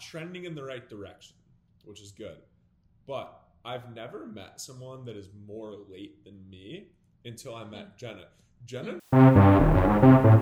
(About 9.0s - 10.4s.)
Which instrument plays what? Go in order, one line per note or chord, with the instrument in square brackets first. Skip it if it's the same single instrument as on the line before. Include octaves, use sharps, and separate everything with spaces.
[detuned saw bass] C3
G2
D#1
F#2
G#2
C3
A2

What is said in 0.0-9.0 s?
trending in the right direction, which is good. But I've never met someone that is more late than me until I met Jenna. Jenna Hmm.